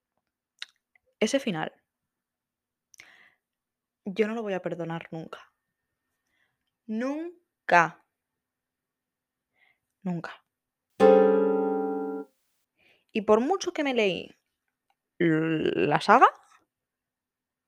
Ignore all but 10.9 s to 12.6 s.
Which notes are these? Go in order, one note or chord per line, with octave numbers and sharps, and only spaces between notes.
G3 C#4 D4 G#4 A4 C5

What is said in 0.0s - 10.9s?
ese final yo no lo voy a perdonar nunca. Nunca. Nunca.